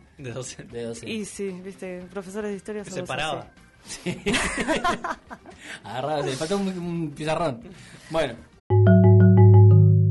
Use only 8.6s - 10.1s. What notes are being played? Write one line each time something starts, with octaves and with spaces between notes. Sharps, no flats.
G#2
F#3
G#2
F#3
G#2
G#2
D#3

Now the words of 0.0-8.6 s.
de docente. Y sí, viste, profesores de historia se paraba. Sí. Agarraba, le faltó un, pizarrón. Bueno.